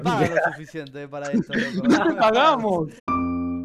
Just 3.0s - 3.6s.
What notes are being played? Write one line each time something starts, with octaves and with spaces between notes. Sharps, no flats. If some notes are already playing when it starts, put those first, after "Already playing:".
F2 D6